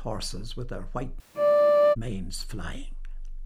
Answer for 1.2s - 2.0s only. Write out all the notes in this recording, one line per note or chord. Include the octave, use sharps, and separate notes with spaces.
D5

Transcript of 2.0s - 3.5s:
manes flying.